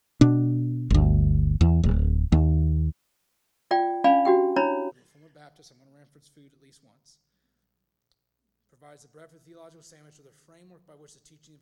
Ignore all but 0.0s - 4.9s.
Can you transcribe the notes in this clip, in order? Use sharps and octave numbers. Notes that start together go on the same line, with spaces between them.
B2 D4
G1 D2
E2
D1
D#2
F4 D5 G5
C#4 D4 D5 F5 G#5 B5
D4 F#4 G4 G5
D4 E4 C#5 A#5 B5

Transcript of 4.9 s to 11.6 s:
I'm a former Baptist, I'm going to reference food at least once. Provides the bread for the theological sandwich or the framework by which the teaching of